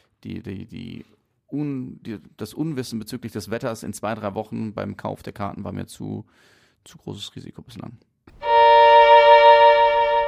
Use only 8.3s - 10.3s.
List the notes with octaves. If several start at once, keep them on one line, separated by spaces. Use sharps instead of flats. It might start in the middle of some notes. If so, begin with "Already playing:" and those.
A#4 D5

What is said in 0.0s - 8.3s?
die, die, die, Un, die das Unwissen bezüglich des Wetters in zwei, drei Wochen beim Kauf der Karten war mir zu, zu großes Risiko bislang.